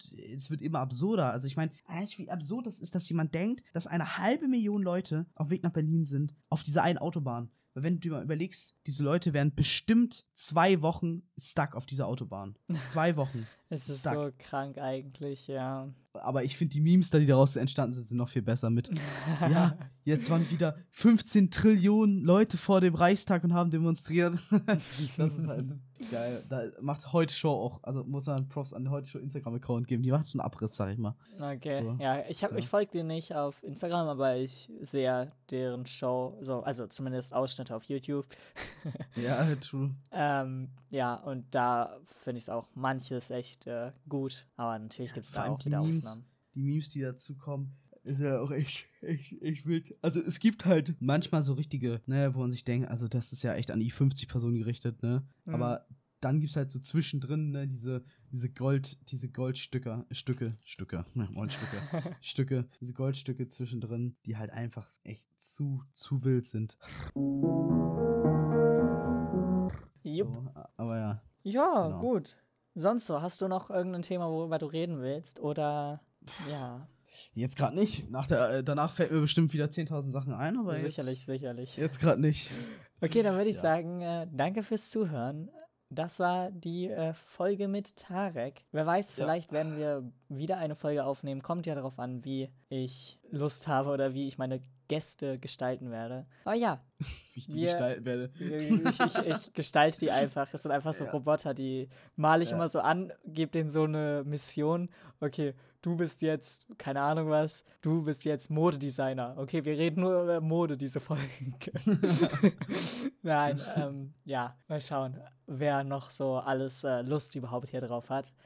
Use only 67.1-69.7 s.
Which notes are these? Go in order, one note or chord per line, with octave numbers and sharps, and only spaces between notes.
C#3
E3
E2
A#3
D#3
A#3
E2
E2
F#3